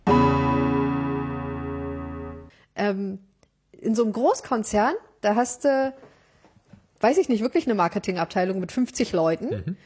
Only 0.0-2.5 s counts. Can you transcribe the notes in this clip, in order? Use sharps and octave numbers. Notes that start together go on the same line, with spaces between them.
E2 C#3 B5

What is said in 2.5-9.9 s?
Ähm, in so einem Großkonzern, da hast du, weiß ich nicht, wirklich eine Marketingabteilung mit 50 Leuten.